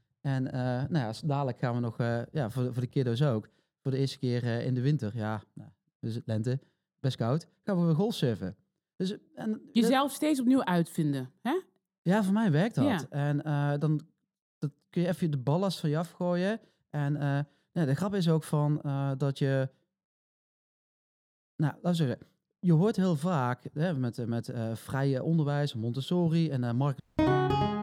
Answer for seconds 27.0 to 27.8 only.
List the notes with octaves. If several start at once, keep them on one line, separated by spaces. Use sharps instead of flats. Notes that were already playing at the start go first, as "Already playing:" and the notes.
D#4
C#3 F#4
G#4
G#3